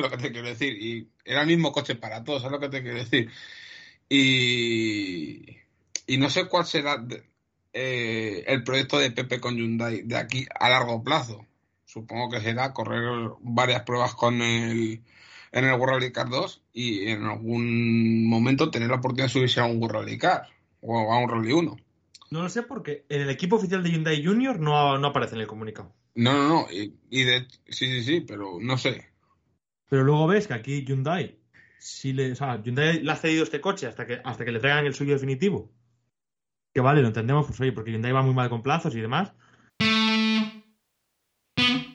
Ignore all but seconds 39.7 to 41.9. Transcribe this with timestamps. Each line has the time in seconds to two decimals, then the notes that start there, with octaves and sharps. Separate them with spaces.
39.81 A3
41.58 B3